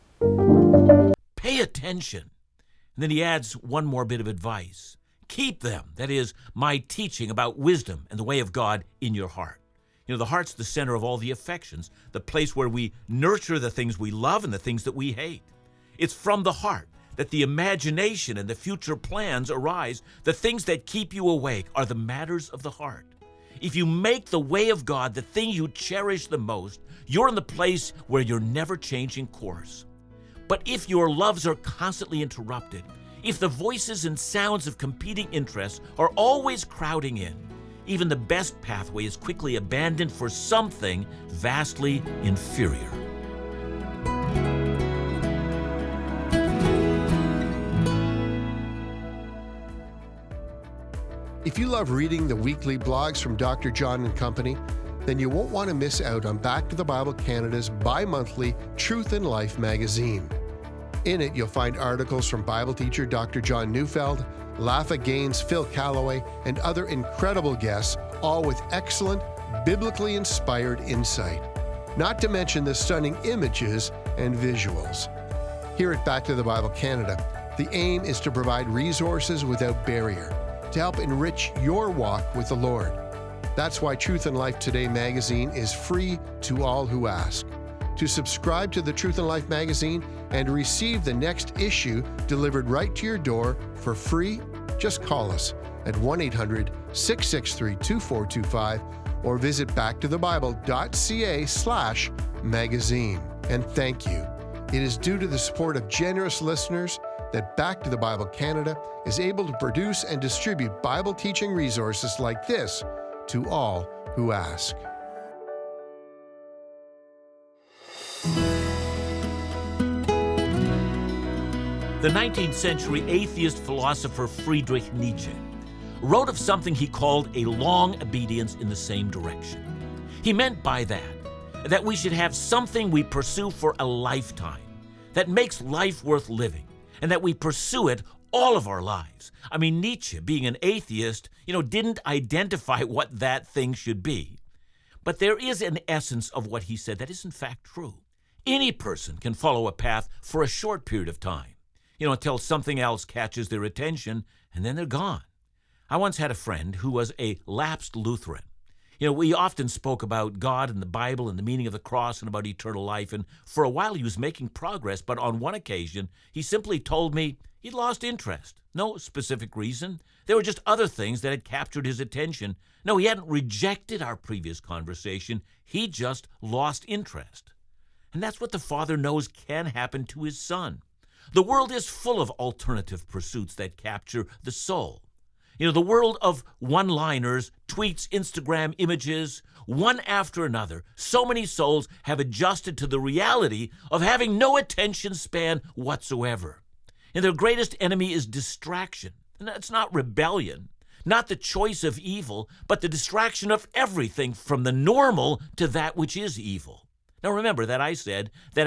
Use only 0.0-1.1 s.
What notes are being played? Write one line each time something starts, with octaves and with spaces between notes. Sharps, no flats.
G1 A#4
G4
G2 D3 F3 A3
F4
G1 D4
D4
G3